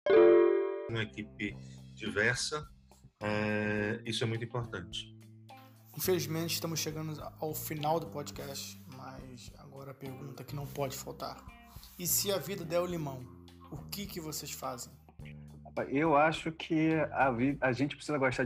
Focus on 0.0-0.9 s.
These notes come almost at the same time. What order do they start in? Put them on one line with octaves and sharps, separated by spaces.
D5 G4 A4 F4